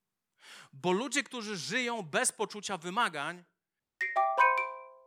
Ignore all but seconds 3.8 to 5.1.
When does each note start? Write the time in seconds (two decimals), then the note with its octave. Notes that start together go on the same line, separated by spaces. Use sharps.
4.01 A#6 C7 D7
4.16 E5 G5 D6
4.38 C5 B5 C6 G6 C#7 D#7
4.58 D7